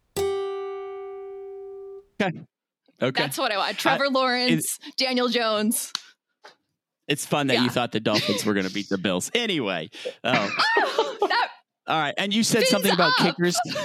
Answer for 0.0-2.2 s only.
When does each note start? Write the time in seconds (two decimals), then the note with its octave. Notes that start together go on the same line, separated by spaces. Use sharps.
0.16 G4 F#5